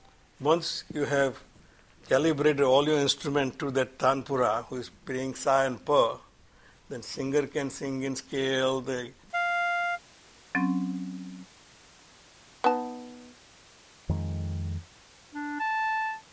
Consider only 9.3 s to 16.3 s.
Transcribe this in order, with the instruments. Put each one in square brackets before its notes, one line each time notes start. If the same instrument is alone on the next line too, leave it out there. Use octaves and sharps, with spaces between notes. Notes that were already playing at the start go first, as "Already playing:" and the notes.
[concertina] F5
[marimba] F#3 C4 C#4
[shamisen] B3 D#4 A5
[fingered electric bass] F2 D#3 G#3
[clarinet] D4
A5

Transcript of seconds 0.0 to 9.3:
Once you have calibrated all your instrument to that tanpura who is playing sa and pa, then singer can sing in scale, the,